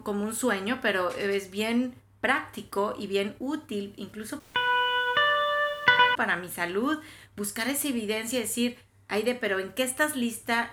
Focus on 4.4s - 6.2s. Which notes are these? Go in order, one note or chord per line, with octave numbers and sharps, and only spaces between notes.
B4
D5
B4
B4